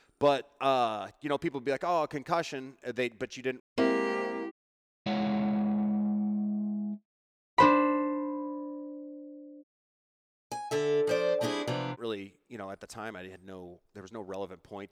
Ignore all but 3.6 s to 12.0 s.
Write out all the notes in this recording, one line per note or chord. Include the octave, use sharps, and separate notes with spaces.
G#3 A#3 C4 E4 G4
G#3 E4 C#5 F5 F#5
D4 C5 B5
G#5
D3 A4 E5
F3 C5 D5
G3 C4 D4 E4 G#4
C3 E3 F3 B3 D4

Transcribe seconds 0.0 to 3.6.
But uh, you know, people would be like, "Oh, concussion," uh, they, but you didn't